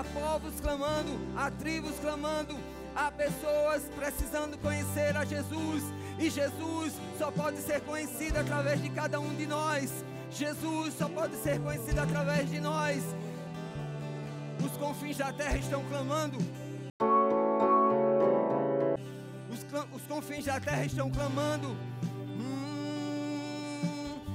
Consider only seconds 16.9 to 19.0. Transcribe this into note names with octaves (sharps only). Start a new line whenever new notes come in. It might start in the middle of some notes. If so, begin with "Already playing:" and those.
A3 C#4 F#4
E3
A3 C#4 F#4
C#3
E3 G3 C4
C#3
E3